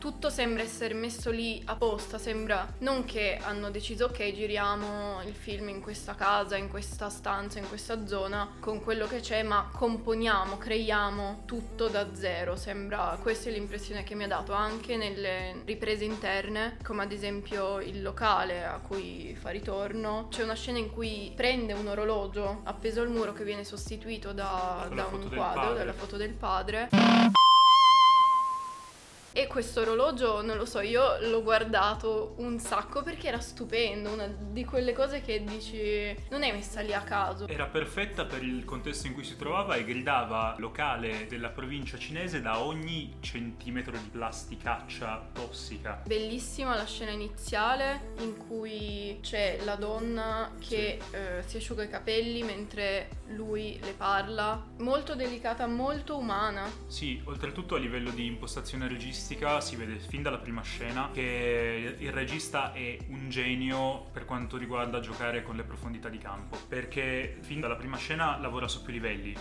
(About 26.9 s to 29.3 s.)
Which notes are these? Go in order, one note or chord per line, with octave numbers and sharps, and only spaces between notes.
G3 A#3
C6